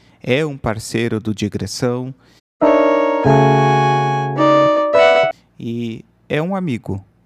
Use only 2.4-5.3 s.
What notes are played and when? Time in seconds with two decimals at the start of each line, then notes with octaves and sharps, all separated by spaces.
2.61 D4 D#4 A#4 C#5 E5
3.25 C#3 A3 F#4 G#5
4.36 D#4 D5
4.94 B4 D5 E5 F#5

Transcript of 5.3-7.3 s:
e é um amigo.